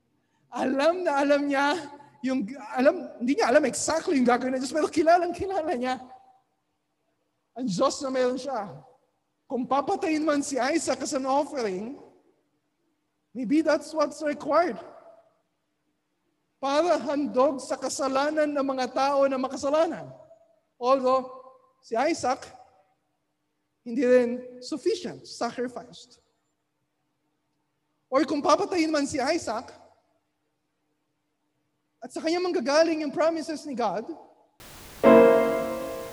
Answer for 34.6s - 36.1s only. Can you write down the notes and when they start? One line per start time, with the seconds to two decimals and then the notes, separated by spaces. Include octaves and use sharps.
35.04 A#3 C#4 E4 C5